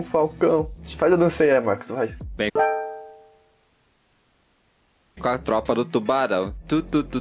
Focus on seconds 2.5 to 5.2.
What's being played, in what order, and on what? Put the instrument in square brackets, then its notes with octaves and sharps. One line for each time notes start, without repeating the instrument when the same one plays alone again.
[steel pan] A4 D#5 G5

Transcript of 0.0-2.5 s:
Falcão. Faz a dancinha aí, Marcos, faz. Vem